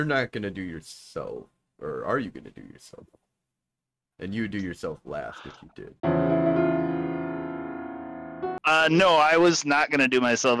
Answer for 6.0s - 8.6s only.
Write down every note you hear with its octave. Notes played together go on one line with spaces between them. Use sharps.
E2 C#3 F3 E4
E4
E4
F4
F#4